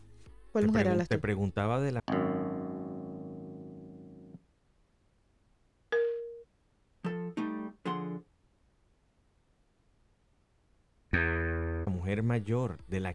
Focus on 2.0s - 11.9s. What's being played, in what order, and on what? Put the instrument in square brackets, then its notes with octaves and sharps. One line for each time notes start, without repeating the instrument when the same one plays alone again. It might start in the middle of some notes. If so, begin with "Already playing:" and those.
[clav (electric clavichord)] G#1 F#2
[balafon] A#4
[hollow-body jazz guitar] F3 A4
G3 A3 D#4
D3 F3 G#4 F#5 C6
[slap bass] E2